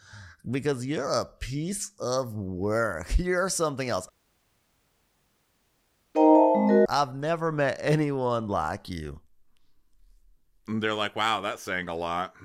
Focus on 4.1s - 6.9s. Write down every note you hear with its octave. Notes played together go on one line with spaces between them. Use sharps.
D#4 A#4 C5 D#5 G5 A#5
C5 E5 A5
G#3 C4
F#4 A#4 D#5